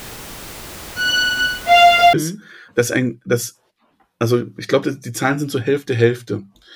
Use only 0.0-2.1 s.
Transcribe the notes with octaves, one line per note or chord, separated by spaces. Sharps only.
F#6
F5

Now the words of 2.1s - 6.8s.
ist, dass ein, dass also ich glaube, die Zahlen sind so Hälfte Hälfte.